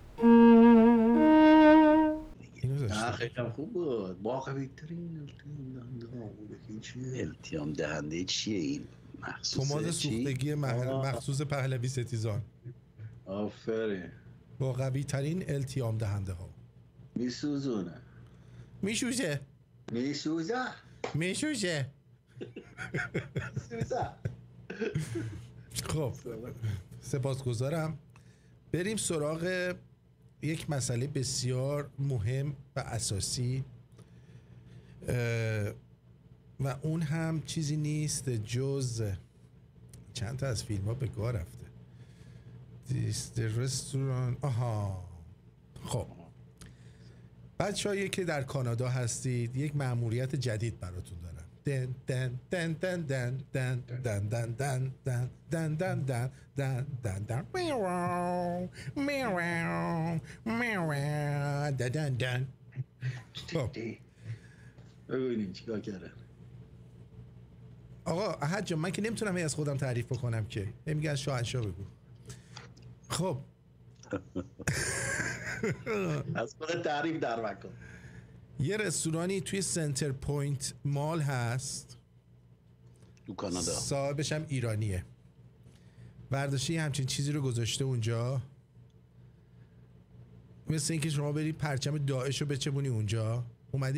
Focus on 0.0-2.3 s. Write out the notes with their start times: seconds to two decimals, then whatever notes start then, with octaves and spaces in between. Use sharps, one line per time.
0.21 A#3
1.18 D#4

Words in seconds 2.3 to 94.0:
دیگه. خیلی هم خوب بود. با قوی ترین این چیه؟ التیام دهنده چیه این؟ مخصوص پماد چی؟ سوختگی مح- آه. مخصوص پهلوی ستیزان. آفرین. با قوی ترین التیام دهنده ها. میسوزونه. میشوشه. میسوزه؟ میشوشه. میسوزه. خب سپاسگزارم. بریم سراغ یک مسئله بسیار مهم و اساسی و اون هم چیزی نیست جز چند تا از فیلم ها به گاه رفته. دیست رستوران آها. خب. بچه که در کانادا هستید یک مأموریت جدید براتون دارم دن دن دن دن دن دن دن دن دن دن دن دن دن دن دن دن میاو میاو دن دن دن خب ببینیم چیکار کردن آقا احد جان من که نمی‌تونم از خودم تعریف بکنم که هی میگن شاهنشاه بگو خب از خود تعریف در مکن. یه رستورانی توی سنتر پوینت مال هست. تو کانادا. صاحبش هم ایرانیه. برداشته یه همچین چیزی رو گذاشته اونجا. مثل اینکه شما بری پرچم داعش رو بچبونی اونجا. اومدی